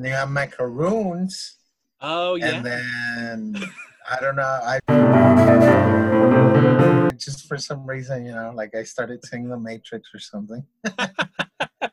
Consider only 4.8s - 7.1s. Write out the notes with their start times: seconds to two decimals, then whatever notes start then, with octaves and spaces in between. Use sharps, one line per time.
4.88 B2 D3 D5
5.00 A2 C3
5.13 G2 B2 E5
5.24 G2 B2
5.37 A2 E5
5.48 B2 D5
5.53 A2
5.60 D5
5.68 G2
5.73 C5
5.84 A2
6.12 A2
6.21 B2
6.31 A2 C3
6.54 B2 D3
6.79 D3 F3 C5